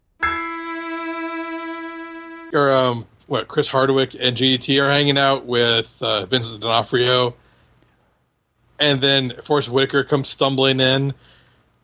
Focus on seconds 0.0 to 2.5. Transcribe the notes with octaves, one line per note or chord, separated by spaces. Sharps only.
E4 E6 G#6 C7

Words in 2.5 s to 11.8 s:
or um what Chris Hardwick and GDT are hanging out with uh, Vincent D'Onofrio, and then Forest Whitaker comes stumbling in,